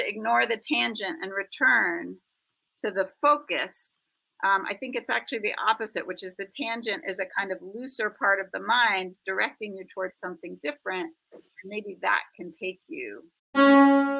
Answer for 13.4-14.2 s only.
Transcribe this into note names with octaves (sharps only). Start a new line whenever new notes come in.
C#4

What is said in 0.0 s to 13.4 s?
to ignore the tangent and return to the focus um, i think it's actually the opposite which is the tangent is a kind of looser part of the mind directing you towards something different and maybe that can take you